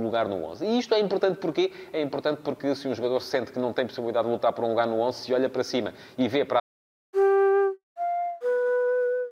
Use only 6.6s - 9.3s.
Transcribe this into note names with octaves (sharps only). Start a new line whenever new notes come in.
G4
F5
B4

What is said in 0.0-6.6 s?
lugar no 11. E isto é importante porque é importante porque se um jogador sente que não tem possibilidade de lutar por um lugar no 11, se olha para cima e vê para